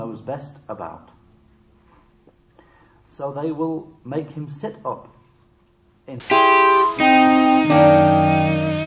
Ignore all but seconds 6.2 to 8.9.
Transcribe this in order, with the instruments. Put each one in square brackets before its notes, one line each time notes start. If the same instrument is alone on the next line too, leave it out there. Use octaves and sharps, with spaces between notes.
[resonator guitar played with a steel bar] E4 G#4 [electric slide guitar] G4 [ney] C6
[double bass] C4 [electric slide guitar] D#4 [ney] G5
[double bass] F#2 D#3 [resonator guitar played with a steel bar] A#3 C#4 D4 [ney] G5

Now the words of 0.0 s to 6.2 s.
knows best about. So they will make him sit up in